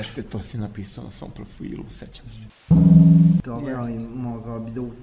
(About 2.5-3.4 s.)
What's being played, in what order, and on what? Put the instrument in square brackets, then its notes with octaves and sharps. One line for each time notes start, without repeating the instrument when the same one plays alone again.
[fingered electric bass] E3 F#3 B3 C#4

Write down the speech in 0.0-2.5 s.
Jeste, to si napisao na svom profilu, sećam se.